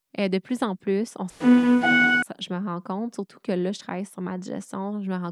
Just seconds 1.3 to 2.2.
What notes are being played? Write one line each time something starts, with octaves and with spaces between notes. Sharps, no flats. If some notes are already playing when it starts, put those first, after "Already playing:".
B3
F#5